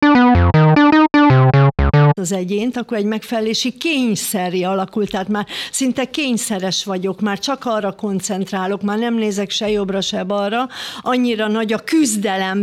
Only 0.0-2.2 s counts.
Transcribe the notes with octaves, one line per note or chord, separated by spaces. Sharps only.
D4
B3
F2
D#3
D4
D#4
D4
C3
C#3
C#2
D3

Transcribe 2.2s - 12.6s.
az egyént, akkor egy megfelelési kényszeri alakul, tehát már szinte kényszeres vagyok, már csak arra koncentrálok, már nem nézek se jobbra, se balra, annyira nagy a küzdelem